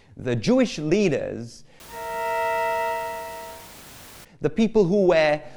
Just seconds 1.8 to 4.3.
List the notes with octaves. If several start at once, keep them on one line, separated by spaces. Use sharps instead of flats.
A#4 E5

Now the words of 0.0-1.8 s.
the Jewish leaders,